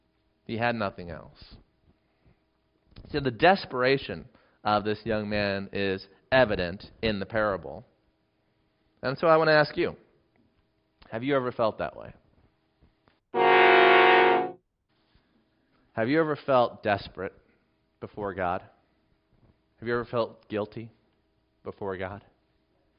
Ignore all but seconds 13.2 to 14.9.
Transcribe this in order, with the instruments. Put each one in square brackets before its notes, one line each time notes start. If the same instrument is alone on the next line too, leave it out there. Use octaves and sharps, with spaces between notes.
[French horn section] A#2 C#3 F3 A#3 F#4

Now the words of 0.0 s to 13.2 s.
He had nothing else. So the desperation of this young man is evident in the parable. And so I want to ask you have you ever felt that way?